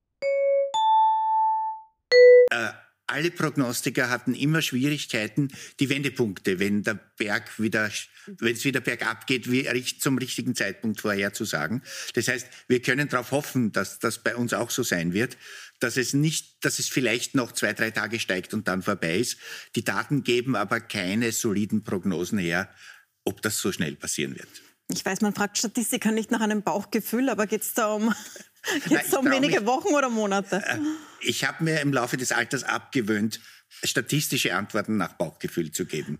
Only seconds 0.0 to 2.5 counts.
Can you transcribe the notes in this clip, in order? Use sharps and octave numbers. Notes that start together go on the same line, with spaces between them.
C#5
A5
B4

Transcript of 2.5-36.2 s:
Äh, alle Prognostiker hatten immer Schwierigkeiten, die Wendepunkte, wenn der Berg wieder, wenn es wieder bergab geht, wie, zum richtigen Zeitpunkt vorherzusagen. Das heißt, wir können darauf hoffen, dass das bei uns auch so sein wird dass es nicht, dass es vielleicht noch zwei, drei Tage steigt und dann vorbei ist. Die Daten geben aber keine soliden Prognosen her, ob das so schnell passieren wird. Ich weiß, man fragt Statistiker nicht nach einem Bauchgefühl, aber geht es da um, da um wenige Wochen oder Monate? Äh, ich habe mir im Laufe des Alters abgewöhnt, statistische Antworten nach Bauchgefühl zu geben.